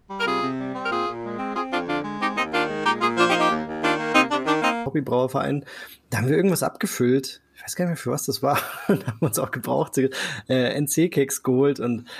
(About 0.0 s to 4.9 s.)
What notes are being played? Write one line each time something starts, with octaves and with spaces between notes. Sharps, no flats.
G3
A#4
C3 F4 G#4
C3
G3
C4
A#4
A#2 F4 G#4
A#2
G#3
C4
C4 F4 G#4
F2 D4 F4
D3 D4 F4
G#3
C4 D#4 G4
D#2 C4 D#4
D#3 D4 F4
G#3
A#2 D#4 G4
A#2 F4 G#4
F3 D4 F4
D#4 G4
A#3
D#4 G4
D#2
D#2
D#3 D4 F4
A#3
C3 C4 D#4
C3 D4
D#3 D4
A#3 C4 D#4